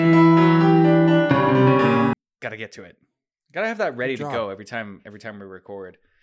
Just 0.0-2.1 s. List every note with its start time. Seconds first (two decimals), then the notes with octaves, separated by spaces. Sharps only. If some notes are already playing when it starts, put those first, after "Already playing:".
Already playing: E3 E4
0.13 E4
0.37 F#3
0.60 G4
0.84 D4
1.08 D4
1.31 C#3 G3
1.49 C3
1.55 G3
1.67 C#3
1.79 A#2
1.85 C#3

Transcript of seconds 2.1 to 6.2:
gotta get to it. Gotta have that ready to go every time every time we record.